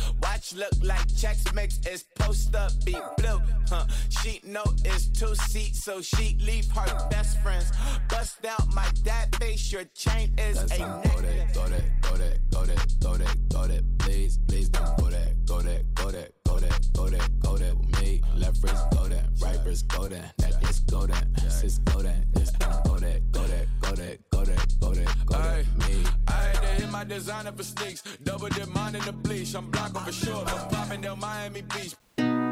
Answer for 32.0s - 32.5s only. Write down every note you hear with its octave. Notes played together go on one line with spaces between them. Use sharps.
B2 B3 D#4